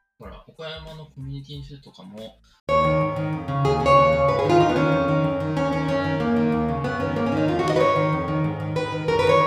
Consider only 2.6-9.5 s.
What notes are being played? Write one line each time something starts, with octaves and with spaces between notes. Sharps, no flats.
D#2 C#5
D#3
G#2
D#3
F2
C#3
D#2 G#4
C#3
C#5
D#2
C#3
G#2 B4
G#4
D#3 F4
F2 D#4
B3
D#3 C#4
F2
D#3
F#2
D#3
D#2 C#4
D#3 C#4
F#2 C#4
D#3
F#2 A#3
D#3
D#2
C#3
F#2 B3
D#3 C#4
G#2 A#3
C#4
D#3 D#4
F2 F4
F#4
D#3
D#5
B4
G#2 C#5
D#3
F2
D#3
G#2
D#3
G#2 B4
D#3
F#2 A#4
B4
D#3
C#5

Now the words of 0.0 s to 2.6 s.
ほら、岡山のコミュニティの人とかも、